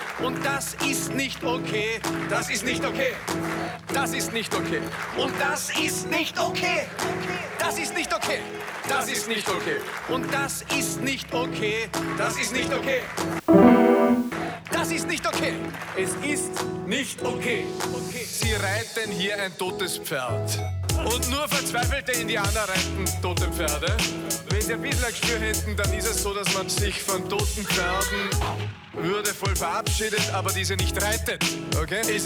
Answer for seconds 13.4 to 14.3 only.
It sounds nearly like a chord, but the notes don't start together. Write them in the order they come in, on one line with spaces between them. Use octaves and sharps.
E4 G3 G4 B3 A#3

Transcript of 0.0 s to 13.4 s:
Und das ist nicht okay. Das ist nicht okay. Das ist nicht okay. Und das ist nicht okay. Das ist nicht okay. Das ist nicht okay. Und das ist nicht okay. Das ist nicht okay.